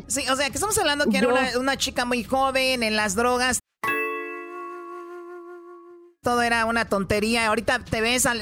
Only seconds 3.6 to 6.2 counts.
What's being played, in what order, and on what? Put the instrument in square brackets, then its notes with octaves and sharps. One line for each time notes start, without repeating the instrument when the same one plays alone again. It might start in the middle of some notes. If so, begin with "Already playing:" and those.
[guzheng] D4 A4 [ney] F4 [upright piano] C#6 G#6 [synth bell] B6 E7